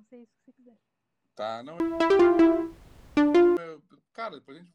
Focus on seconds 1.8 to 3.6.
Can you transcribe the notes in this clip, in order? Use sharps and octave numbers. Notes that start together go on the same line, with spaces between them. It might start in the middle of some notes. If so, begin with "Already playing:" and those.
Already playing: E4
E4
G4
F4
E4
D4
F4